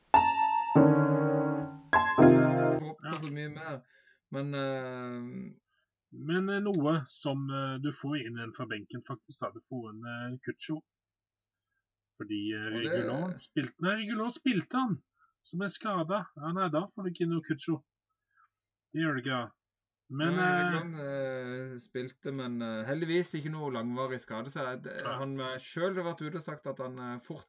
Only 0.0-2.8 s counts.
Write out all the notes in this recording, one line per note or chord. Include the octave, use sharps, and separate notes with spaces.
A5 A#5
D3 D#3 C#4
A5 C6 G#6
C3 D#3 C4 D#4 F4